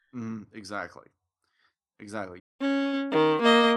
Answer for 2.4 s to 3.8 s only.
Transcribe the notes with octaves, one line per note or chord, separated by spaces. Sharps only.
C#4
D#3
A#3 D#5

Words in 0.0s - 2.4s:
Mm, exactly. Exactly.